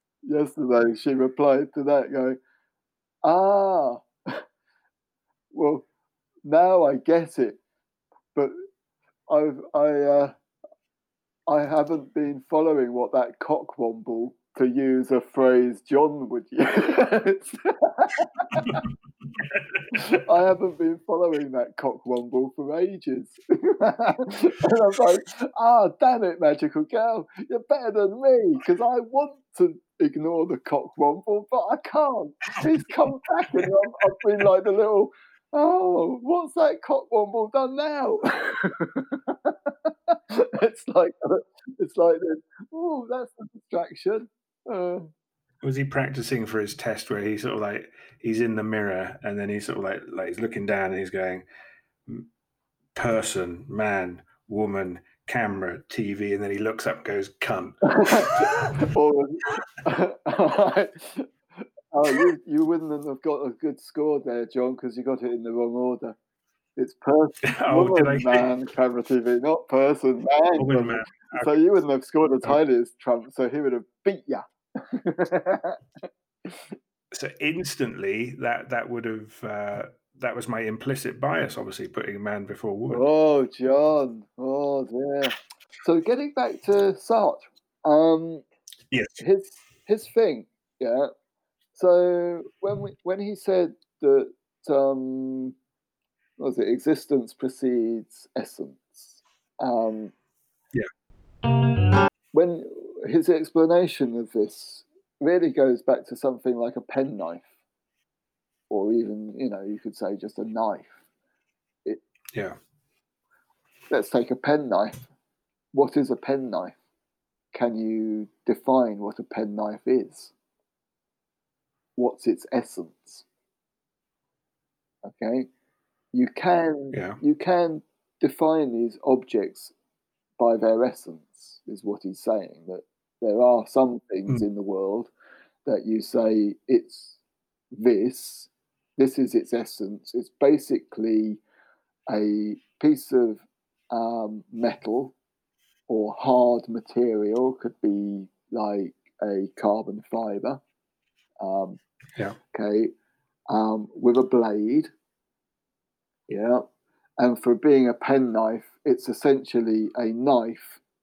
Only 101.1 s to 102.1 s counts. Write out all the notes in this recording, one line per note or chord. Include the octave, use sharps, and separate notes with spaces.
C3 A#3
A#3
G2 F#3
G3 C#4 D4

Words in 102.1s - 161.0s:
When his explanation of this really goes back to something like a penknife, or even, you know, you could say just a knife. Yeah. Let's take a penknife. What is a penknife? Can you define what a penknife is? What's its essence? Okay, you can yeah. you can define these objects by their essence, is what he's saying. That there are some things mm. in the world that you say it's this, this is its essence. It's basically a piece of um, metal or hard material, could be like a carbon fiber. Um, yeah. Okay. Um, with a blade. Yeah. And for being a penknife, it's essentially a knife